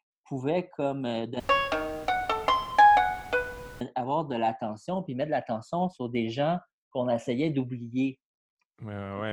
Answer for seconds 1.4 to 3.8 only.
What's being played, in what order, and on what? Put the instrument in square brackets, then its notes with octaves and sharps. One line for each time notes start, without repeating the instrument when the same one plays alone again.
[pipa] C#5
D#3
F#5
A4
C6
G#5
F#5
B4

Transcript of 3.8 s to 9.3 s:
avoir de l'attention, puis mettre de l'attention sur des gens qu'on essayait d'oublier. Oui, ouais,